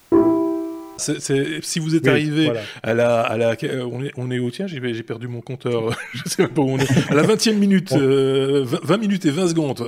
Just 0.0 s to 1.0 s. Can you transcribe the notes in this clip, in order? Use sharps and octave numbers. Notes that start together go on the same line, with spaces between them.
E4 G4